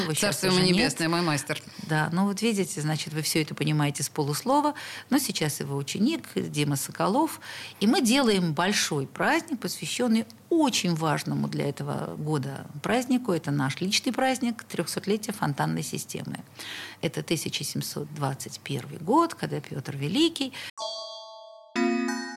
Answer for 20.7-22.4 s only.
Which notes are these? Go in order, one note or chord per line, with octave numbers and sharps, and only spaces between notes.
D#5 E5 A5 C#6
A#3 C4 F4 F5 B5 B6
G#5 B5 F#6 G6 A#6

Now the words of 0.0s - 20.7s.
Его Царство ему небесное, мой мастер. Да, ну вот видите, значит, вы все это понимаете с полуслова, но сейчас его ученик Дима Соколов, и мы делаем большой праздник, посвященный очень важному для этого года празднику. Это наш личный праздник 300-летия фонтанной системы. Это 1721 год, когда Петр Великий.